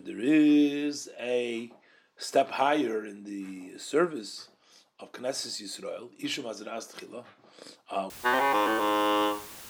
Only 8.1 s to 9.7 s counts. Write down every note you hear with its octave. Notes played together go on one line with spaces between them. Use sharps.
B2
C3
C#3
G#2
A2
G#2